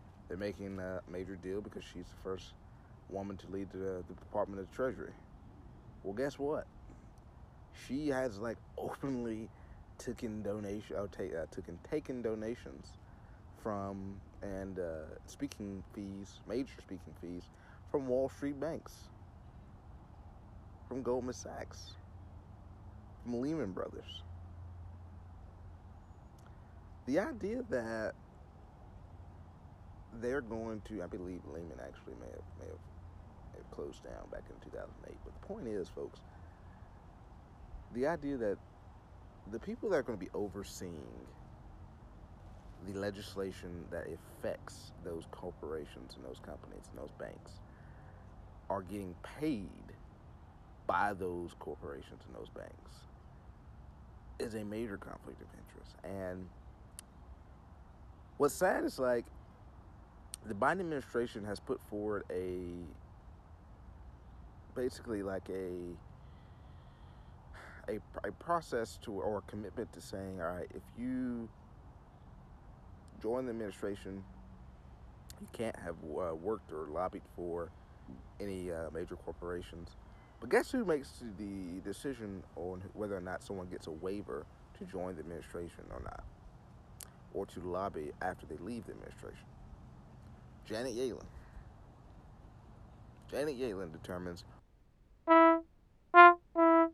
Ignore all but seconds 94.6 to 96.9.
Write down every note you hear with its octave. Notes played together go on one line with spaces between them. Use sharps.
E4
F4
E4